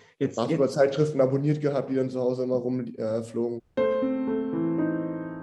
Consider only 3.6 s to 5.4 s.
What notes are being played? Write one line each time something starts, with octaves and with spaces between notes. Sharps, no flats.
A3 C5
C4
A3
E3
D#4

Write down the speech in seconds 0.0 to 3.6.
Jetzt, Basketball-Zeitschriften abonniert gehabt, die dann zu Hause immer rumflogen.